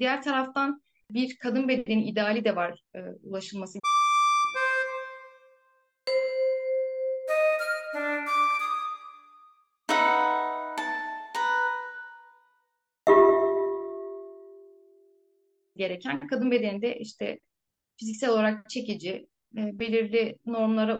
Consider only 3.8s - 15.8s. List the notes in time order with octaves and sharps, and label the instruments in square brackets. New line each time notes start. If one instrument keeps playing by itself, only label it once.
[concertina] D6
C5
[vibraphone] C5
[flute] D#5
F6
D4
D6
D#6
[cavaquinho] D#4 B4 E5 F#5
A5
B4 A#5
[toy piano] F4 G4 E5